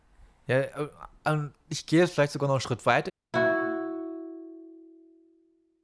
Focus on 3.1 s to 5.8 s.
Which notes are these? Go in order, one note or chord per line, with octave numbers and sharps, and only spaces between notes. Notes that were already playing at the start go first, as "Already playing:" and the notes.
E4 F#4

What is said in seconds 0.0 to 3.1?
Ja, äh, ähm, ich gehe jetzt vielleicht sogar noch einen Schritt weiter.